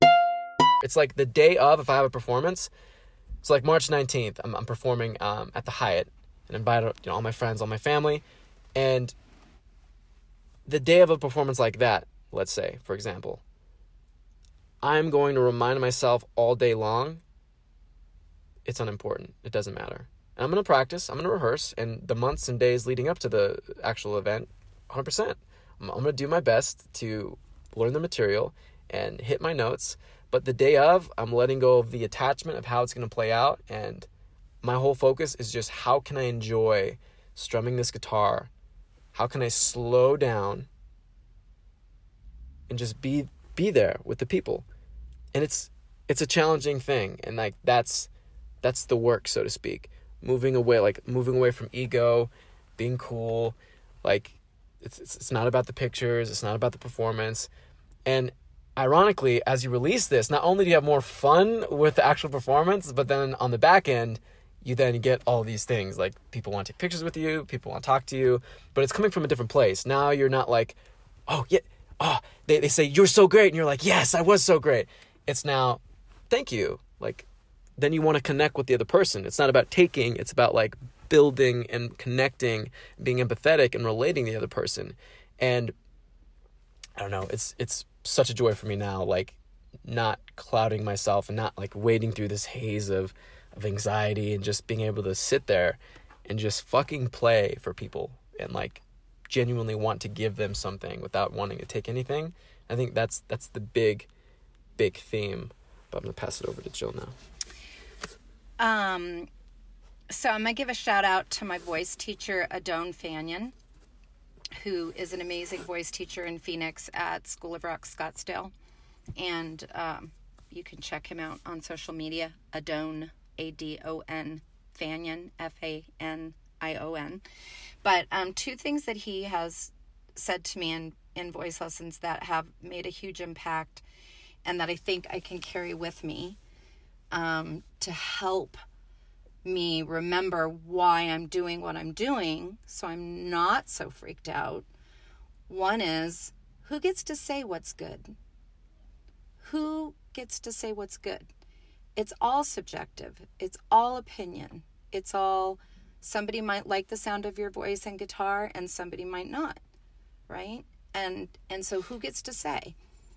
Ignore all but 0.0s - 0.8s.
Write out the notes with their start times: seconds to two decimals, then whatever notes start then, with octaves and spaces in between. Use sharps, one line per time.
0.02 F5
0.60 B5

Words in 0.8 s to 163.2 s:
It's like the day of, if I have a performance, it's like March 19th, I'm, I'm performing um, at the Hyatt and invite you know, all my friends, all my family. And the day of a performance like that, let's say, for example, I'm going to remind myself all day long it's unimportant. It doesn't matter. And I'm going to practice, I'm going to rehearse, and the months and days leading up to the actual event, 100%. I'm, I'm going to do my best to learn the material and hit my notes. But the day of, I'm letting go of the attachment of how it's going to play out and my whole focus is just how can I enjoy strumming this guitar? How can I slow down and just be be there with the people? And it's it's a challenging thing and like that's that's the work so to speak. Moving away like moving away from ego, being cool, like it's it's, it's not about the pictures, it's not about the performance. And ironically, as you release this, not only do you have more fun with the actual performance, but then on the back end, you then get all these things like people want to take pictures with you, people want to talk to you, but it's coming from a different place. Now you're not like, oh, yeah, oh, they, they say, you're so great. And you're like, yes, I was so great. It's now, thank you. Like, then you want to connect with the other person. It's not about taking, it's about like building and connecting, being empathetic and relating to the other person. And I don't know, it's, it's such a joy for me now, like, not clouding myself and not like wading through this haze of, of anxiety and just being able to sit there and just fucking play for people and like genuinely want to give them something without wanting to take anything. I think that's that's the big big theme. But I'm to pass it over to Jill now. Um so I'm to give a shout out to my voice teacher Adon Fanion who is an amazing voice teacher in Phoenix at School of Rock Scottsdale. And um, you can check him out on social media. Adon, A D O N, Fanion, F A N I O N. But um, two things that he has said to me in, in voice lessons that have made a huge impact and that I think I can carry with me um, to help me remember why I'm doing what I'm doing so I'm not so freaked out. One is who gets to say what's good? Who gets to say what's good? It's all subjective, it's all opinion, it's all somebody might like the sound of your voice and guitar and somebody might not, right? And and so who gets to say?